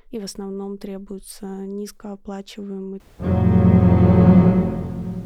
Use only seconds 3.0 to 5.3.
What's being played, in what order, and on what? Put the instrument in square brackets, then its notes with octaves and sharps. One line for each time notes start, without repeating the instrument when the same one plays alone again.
[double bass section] F1 A2 F3 F#3